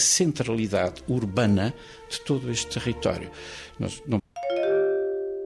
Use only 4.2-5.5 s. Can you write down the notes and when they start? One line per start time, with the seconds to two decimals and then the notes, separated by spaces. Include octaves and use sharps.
4.36 F5
4.43 C#5
4.50 F4
4.56 D#5
4.63 G4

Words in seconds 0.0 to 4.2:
centralidade urbana de todo este território. Nós não